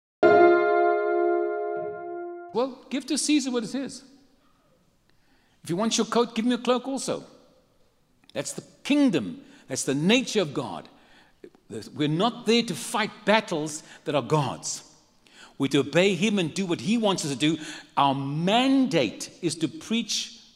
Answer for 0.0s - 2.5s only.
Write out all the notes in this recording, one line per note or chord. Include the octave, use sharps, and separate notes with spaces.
F4 G#4 D#5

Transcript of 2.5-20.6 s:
Well, give to Caesar what is. If you want your coat, give me a cloak also. That's the kingdom, that's the nature of God. We're not there to fight battles that are God's. We're to obey Him and do what He wants us to do. Our mandate is to preach